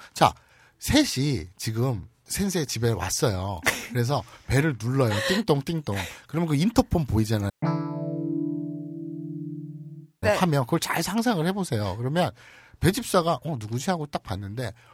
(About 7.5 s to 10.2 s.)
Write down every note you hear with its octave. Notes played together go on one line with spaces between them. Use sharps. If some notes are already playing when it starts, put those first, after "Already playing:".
D3 E3 D4 E4